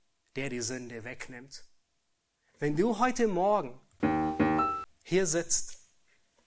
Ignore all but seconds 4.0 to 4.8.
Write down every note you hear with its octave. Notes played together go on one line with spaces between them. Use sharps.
D#2
D#2
E6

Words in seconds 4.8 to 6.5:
hier sitzt